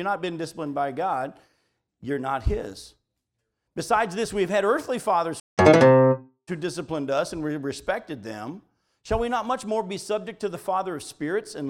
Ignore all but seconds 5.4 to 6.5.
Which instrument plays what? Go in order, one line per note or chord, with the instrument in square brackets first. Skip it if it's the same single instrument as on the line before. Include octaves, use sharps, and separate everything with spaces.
[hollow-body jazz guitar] F#2
D#3
E3
C3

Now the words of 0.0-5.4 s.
not being disciplined by God, you're not His. Besides this, we've had earthly fathers